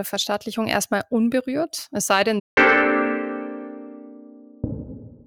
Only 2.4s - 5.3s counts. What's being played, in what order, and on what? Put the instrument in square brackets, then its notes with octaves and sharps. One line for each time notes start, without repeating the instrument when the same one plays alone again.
[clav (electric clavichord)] A#3 C4 D4 G4 A4 C5